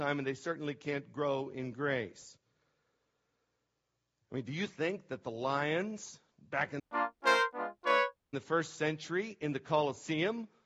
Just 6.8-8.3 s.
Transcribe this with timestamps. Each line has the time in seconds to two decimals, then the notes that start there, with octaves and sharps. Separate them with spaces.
6.92 A#3 D4 F4
7.23 A3 C#4 F4 A#4 C5
7.54 G#3 B3 D4 F4
7.85 A3 D4 F4 B4 C#5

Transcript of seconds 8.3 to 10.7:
the first century in the Colosseum